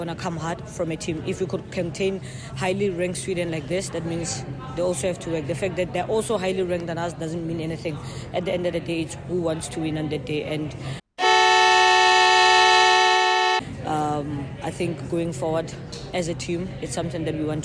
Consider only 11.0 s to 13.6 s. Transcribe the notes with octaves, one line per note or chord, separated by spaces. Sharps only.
F#4 A4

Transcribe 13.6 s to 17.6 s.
um, I think going forward as a team, it's something that we want